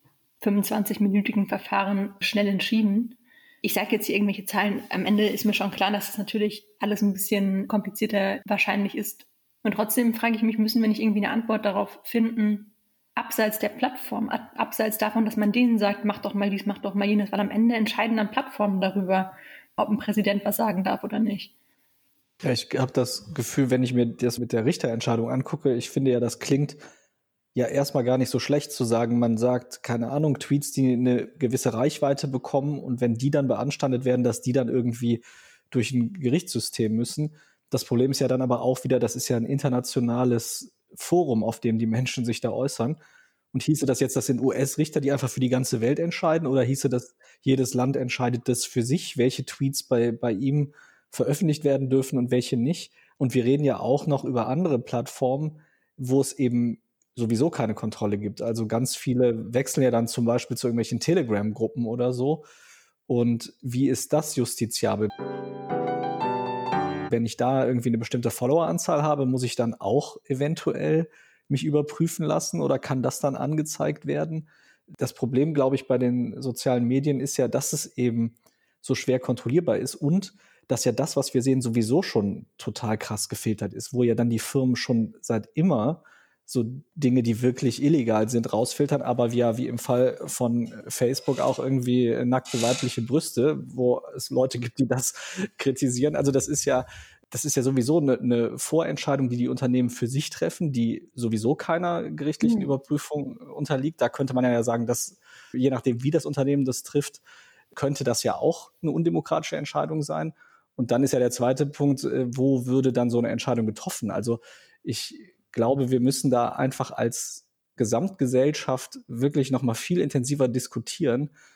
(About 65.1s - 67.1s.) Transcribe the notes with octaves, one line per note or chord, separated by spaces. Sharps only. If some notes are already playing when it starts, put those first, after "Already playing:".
Already playing: G5
C#3 G3 B3
C#3 E3 G3 B3 F#5
F#5
G5
B2 G3 B3 A5
A5
A5
F#2 D3 F#3 G5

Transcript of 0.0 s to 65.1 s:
25-minütigen Verfahren schnell entschieden. Ich sage jetzt hier irgendwelche Zahlen. Am Ende ist mir schon klar, dass es natürlich alles ein bisschen komplizierter wahrscheinlich ist, und trotzdem frage ich mich, müssen wir nicht irgendwie eine Antwort darauf finden, abseits der Plattform, abseits davon, dass man denen sagt, mach doch mal dies, mach doch mal jenes, weil am Ende entscheiden dann Plattformen darüber, ob ein Präsident was sagen darf oder nicht. Ja, ich habe das Gefühl, wenn ich mir das mit der Richterentscheidung angucke, ich finde ja, das klingt ja erstmal gar nicht so schlecht zu sagen, man sagt, keine Ahnung, Tweets, die eine gewisse Reichweite bekommen und wenn die dann beanstandet werden, dass die dann irgendwie durch ein Gerichtssystem müssen. Das Problem ist ja dann aber auch wieder, das ist ja ein internationales Forum, auf dem die Menschen sich da äußern. Und hieße das jetzt, das sind US-Richter, die einfach für die ganze Welt entscheiden? Oder hieße das, jedes Land entscheidet das für sich, welche Tweets bei, bei ihm veröffentlicht werden dürfen und welche nicht? Und wir reden ja auch noch über andere Plattformen, wo es eben sowieso keine Kontrolle gibt. Also ganz viele wechseln ja dann zum Beispiel zu irgendwelchen Telegram-Gruppen oder so und wie ist das justiziabel?